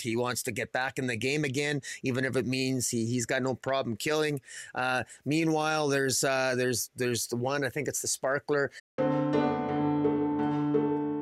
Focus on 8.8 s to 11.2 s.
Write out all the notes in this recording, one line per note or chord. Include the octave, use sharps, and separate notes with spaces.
D3 C4
A3 B3 D4
D3
A3
D3
A3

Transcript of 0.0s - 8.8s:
He wants to get back in the game again, even if it means he he's got no problem killing. Uh, meanwhile, there's uh, there's there's the one I think it's the Sparkler.